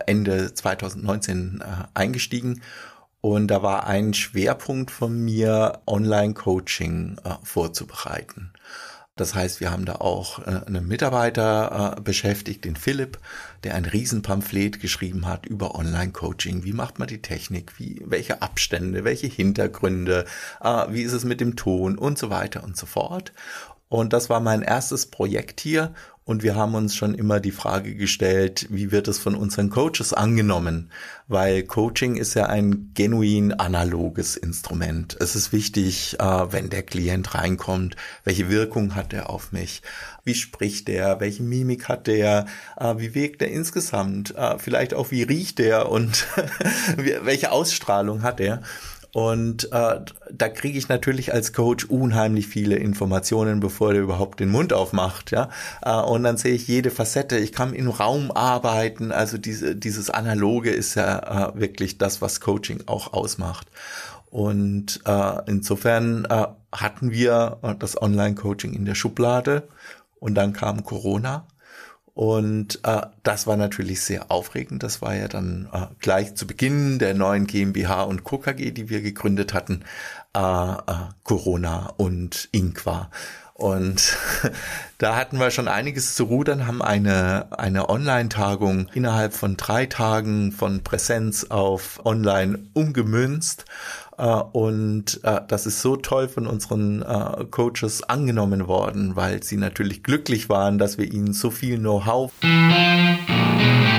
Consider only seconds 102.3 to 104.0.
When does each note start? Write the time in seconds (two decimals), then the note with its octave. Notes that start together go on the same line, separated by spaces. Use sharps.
102.44 E3
102.70 F3 F4
103.29 F2 A#2
103.59 B2 G#3
103.83 A2 G4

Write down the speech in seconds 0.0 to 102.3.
Ende 2019 äh, eingestiegen und da war ein Schwerpunkt von mir, Online-Coaching vorzubereiten. Das heißt, wir haben da auch äh, einen Mitarbeiter äh, beschäftigt, den Philipp, der ein Riesenpamphlet geschrieben hat über Online-Coaching. Wie macht man die Technik? Wie, welche Abstände, welche Hintergründe? Äh, wie ist es mit dem Ton und so weiter und so fort. Und das war mein erstes Projekt hier und wir haben uns schon immer die Frage gestellt, wie wird es von unseren Coaches angenommen? Weil Coaching ist ja ein genuin analoges Instrument. Es ist wichtig, äh, wenn der Klient reinkommt, welche Wirkung hat er auf mich? Wie spricht er? Welche Mimik hat der? Äh, wie wirkt er insgesamt? Äh, vielleicht auch wie riecht er und welche Ausstrahlung hat er? Und äh, da kriege ich natürlich als Coach unheimlich viele Informationen, bevor der überhaupt den Mund aufmacht, ja. Äh, und dann sehe ich jede Facette. Ich kann im Raum arbeiten. Also diese, dieses Analoge ist ja äh, wirklich das, was Coaching auch ausmacht. Und äh, insofern äh, hatten wir das Online-Coaching in der Schublade und dann kam Corona und äh, das war natürlich sehr aufregend. Das war ja dann äh, gleich zu Beginn der neuen GmbH und Co. KG, die wir gegründet hatten, äh, äh, Corona und Inqua. Und da hatten wir schon einiges zu rudern, haben eine, eine Online-Tagung innerhalb von drei Tagen von Präsenz auf Online umgemünzt und äh, das ist so toll von unseren äh, Coaches angenommen worden, weil sie natürlich glücklich waren, dass wir ihnen so viel Know-how